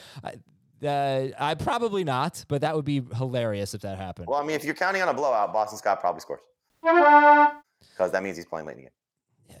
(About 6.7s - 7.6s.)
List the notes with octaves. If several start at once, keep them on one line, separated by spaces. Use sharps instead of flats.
E4
F4
D4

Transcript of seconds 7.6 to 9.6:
because that means he's playing late in the game.